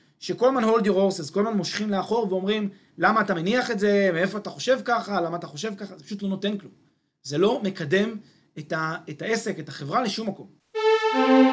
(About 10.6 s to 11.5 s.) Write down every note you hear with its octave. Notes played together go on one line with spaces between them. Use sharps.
A4
C4